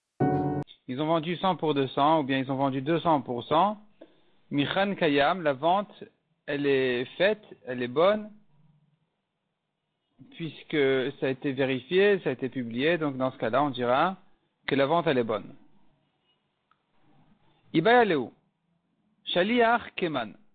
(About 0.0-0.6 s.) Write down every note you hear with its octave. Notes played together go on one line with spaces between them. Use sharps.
G1 F#2 C#3 F#3 A3 F#4